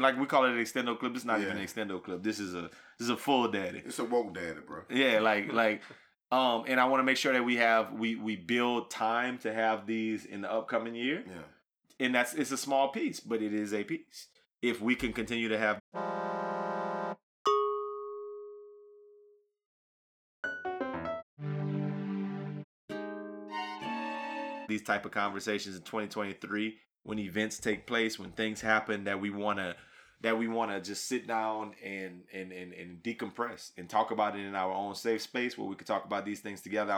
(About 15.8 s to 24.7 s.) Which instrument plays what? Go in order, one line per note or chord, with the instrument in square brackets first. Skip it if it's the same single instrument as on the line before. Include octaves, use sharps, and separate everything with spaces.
[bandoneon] F3 G3 G#3
[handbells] G#4 C#6 D#6
[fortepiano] F#6
F#4
C4
E2
E5
[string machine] D3 G3
[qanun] G#3 D#4 G4
[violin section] F#5 A#5 C6
[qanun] A#3 C#5 D5 [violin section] C#4 D#4 A5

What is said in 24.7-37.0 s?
these type of conversations in 2023, when events take place, when things happen that we want to that we want to just sit down and, and and and decompress and talk about it in our own safe space where we could talk about these things together. I